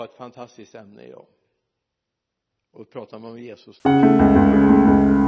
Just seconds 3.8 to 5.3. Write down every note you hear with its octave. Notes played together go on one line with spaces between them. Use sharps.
C#3 F#5
A3
C#2
C#2
C#3
A3
C#2